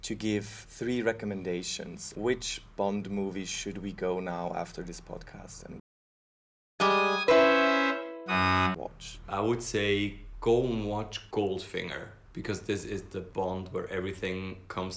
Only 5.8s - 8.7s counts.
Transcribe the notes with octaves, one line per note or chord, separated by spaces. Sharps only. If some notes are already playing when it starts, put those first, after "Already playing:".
G3 G#3 G#5 D#6
C#4 E4 B4 C5 E5
F#2 F#4 D#6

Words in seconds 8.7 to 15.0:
watch? I would say go and watch Goldfinger because this is the Bond where everything comes